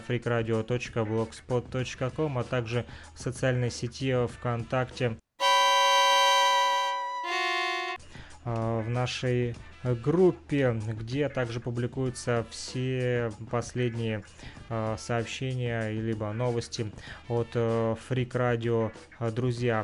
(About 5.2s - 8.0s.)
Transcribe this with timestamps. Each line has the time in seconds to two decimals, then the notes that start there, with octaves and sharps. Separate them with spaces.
5.41 C#5 G5 B5
7.24 F4 F#4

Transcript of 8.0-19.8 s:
э, в нашей группе, где также публикуются все последние э, сообщения либо новости от э, Freak Radio друзья.